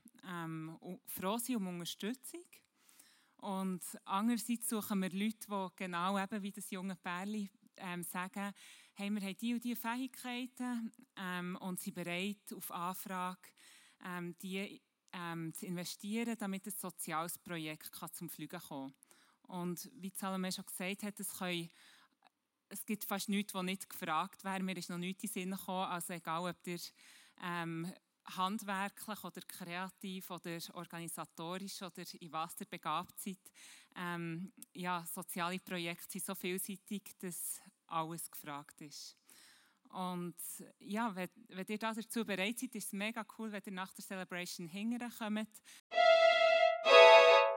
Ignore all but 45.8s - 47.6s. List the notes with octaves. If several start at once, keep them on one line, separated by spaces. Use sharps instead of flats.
E5 F5
G#4 B4 C#5 E5 A5 D#6